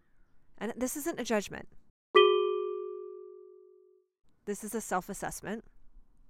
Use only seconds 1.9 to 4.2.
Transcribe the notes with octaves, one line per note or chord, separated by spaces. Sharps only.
F#4 G#4 D6 B6 D#7 G7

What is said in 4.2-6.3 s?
this is a self assessment.